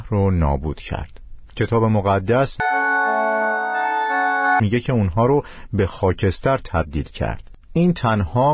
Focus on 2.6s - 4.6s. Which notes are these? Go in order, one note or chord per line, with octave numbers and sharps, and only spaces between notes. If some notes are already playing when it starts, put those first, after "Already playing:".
Already playing: A4 F#5
C#4
A3
D#4
A4 A5
C#4 F#5
A4 F#5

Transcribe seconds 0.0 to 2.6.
رو نابود کرد. کتاب مقدس